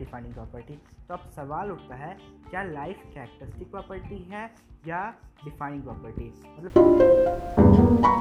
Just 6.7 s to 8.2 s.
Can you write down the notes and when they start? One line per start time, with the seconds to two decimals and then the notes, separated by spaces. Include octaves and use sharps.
6.76 D4 E4 F4 G4 D#5
7.00 C5
7.26 F5
7.57 E2 G2 C3
7.77 A#3 B3
8.03 A#5 B5 C#6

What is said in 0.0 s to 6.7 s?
डिफाइनिंग प्रॉपर्टी तो अब सवाल उठता है, क्या लाइफ कैरेक्टरिस्टिक प्रॉपर्टी है या डिफाइनिंग प्रॉपर्टी मतलब